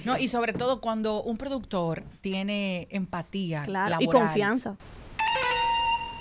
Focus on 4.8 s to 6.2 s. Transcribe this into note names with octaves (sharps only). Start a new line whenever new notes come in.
A5
A#5
C5
B4
A#5